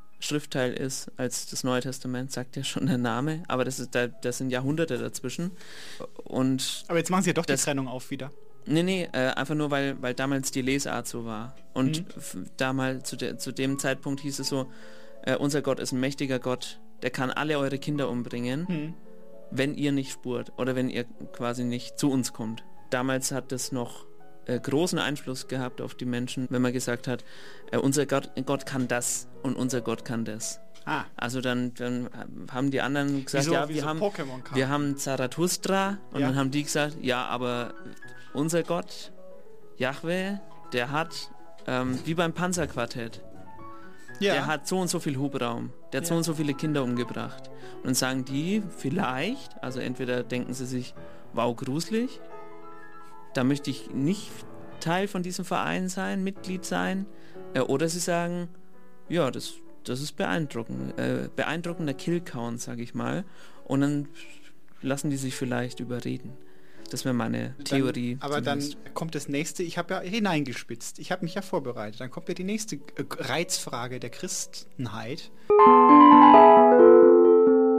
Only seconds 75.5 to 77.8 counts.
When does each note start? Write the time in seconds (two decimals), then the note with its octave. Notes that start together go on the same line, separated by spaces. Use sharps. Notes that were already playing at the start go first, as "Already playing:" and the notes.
Already playing: G#4
75.59 A5 C6
75.66 B3
75.89 D4 C6
76.00 B5
76.11 B3 A5
76.22 G#5 B5
76.34 G#4 E5 G#5
76.57 B3
76.72 B4
76.79 F4 A4
77.03 C4
77.25 A4
77.47 C4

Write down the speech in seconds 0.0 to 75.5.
Schriftteil ist als das Neue Testament, sagt ja schon der Name, aber das, ist, da, das sind Jahrhunderte dazwischen. Und Aber jetzt machen Sie ja doch die Trennung auf wieder. Nee, nee, äh, einfach nur, weil, weil damals die Lesart so war. Und Mhm. damals, zu, de, zu dem Zeitpunkt hieß es so, äh, unser Gott ist ein mächtiger Gott, der kann alle eure Kinder umbringen, Hm. wenn ihr nicht spurt oder wenn ihr quasi nicht zu uns kommt. Damals hat das noch äh, großen Einfluss gehabt auf die Menschen, wenn man gesagt hat, äh, unser Gott, Gott kann das und unser Gott kann das. Ah. Also dann, dann haben die anderen gesagt, Wie so- ja, wir so haben, wir haben Zarathustra und Ja. dann haben die gesagt, ja, aber unser Gott, Yahweh, der hat, ähm, wie beim Panzerquartett, Ja. der hat so und so viel Hubraum, der hat so Ja. und so viele Kinder umgebracht. Und dann sagen die vielleicht, also entweder denken sie sich, wow, gruselig, da möchte ich nicht Teil von diesem Verein sein, Mitglied sein, äh, oder sie sagen, ja, das, das ist beeindruckend, äh, beeindruckender Killcount, sage ich mal, und dann lassen die sich vielleicht überreden. Das wäre meine Theorie. Dann, aber dann zumindest. kommt das nächste, ich habe ja hineingespitzt, ich habe mich ja vorbereitet. Dann kommt ja die nächste äh, Reizfrage der Christenheit